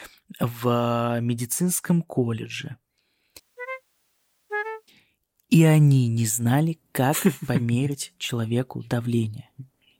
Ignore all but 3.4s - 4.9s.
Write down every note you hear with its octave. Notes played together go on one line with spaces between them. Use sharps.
B4
C5
G#4
A4